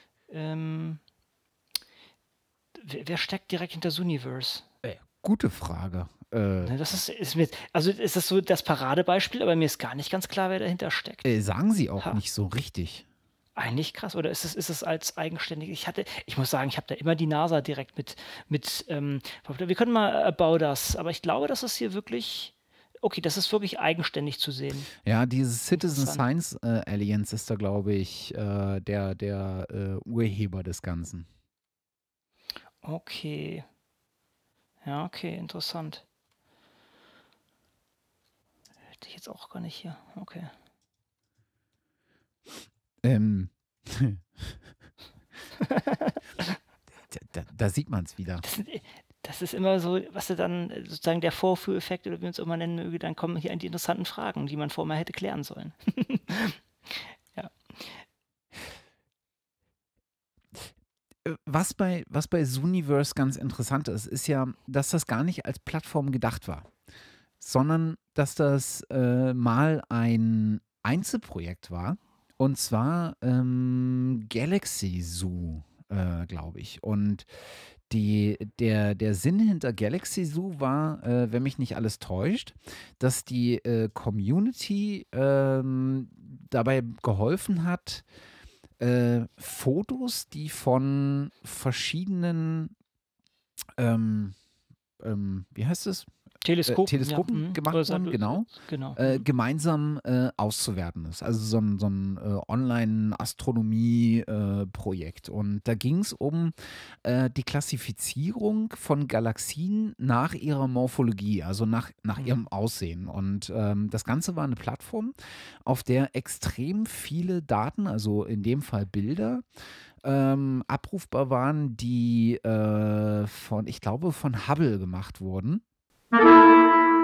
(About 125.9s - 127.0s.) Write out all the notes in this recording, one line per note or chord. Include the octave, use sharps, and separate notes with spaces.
A#3
A4
E4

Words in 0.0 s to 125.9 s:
Ähm, wer, steckt direkt hinter Suniverse? Ey, gute Frage. Äh, das ist, ist mir, also ist das so das Paradebeispiel, aber mir ist gar nicht ganz klar, wer dahinter steckt. Äh, sagen sie auch ha. nicht so richtig. Eigentlich krass, oder ist es, ist es als eigenständig? Ich hatte, ich muss sagen, ich habe da immer die NASA direkt mit, mit ähm, wir können mal About das, aber ich glaube, dass es hier wirklich, okay, das ist wirklich eigenständig zu sehen. Ja, dieses Citizen Science äh, Alliance ist da, glaube ich, äh, der, der äh, Urheber des Ganzen. Okay. Ja, okay, interessant. Hätte ich jetzt auch gar nicht hier. Okay. Ähm. da, da, sieht man es wieder. Das, das, ist immer so, was du dann sozusagen der Vorführeffekt oder wie man es immer nennen möge, dann kommen hier die interessanten Fragen, die man vorher hätte klären sollen. was bei, was bei Zooniverse ganz interessant ist, ist ja, dass das gar nicht als Plattform gedacht war, sondern dass das äh, mal ein Einzelprojekt war. Und zwar ähm, Galaxy Zoo, äh, glaube ich. Und die, der, der Sinn hinter Galaxy Zoo war, äh, wenn mich nicht alles täuscht, dass die äh, Community ähm, dabei geholfen hat, äh, Fotos, die von verschiedenen, ähm, ähm, wie heißt es? Teleskopen, äh, Teleskopen ja. Mhm. gemacht Oder wurden, genau, genau. Äh, mhm. gemeinsam äh, auszuwerten ist. Also so ein, so ein äh, Online-Astronomie-Projekt. und da ging es um äh, die Klassifizierung von Galaxien nach ihrer Morphologie, also nach, nach mhm. ihrem Aussehen. Und ähm, das Ganze war eine Plattform, auf der extrem viele Daten, also in dem Fall Bilder, ähm, abrufbar waren, die äh, von, ich glaube, von Hubble gemacht wurden.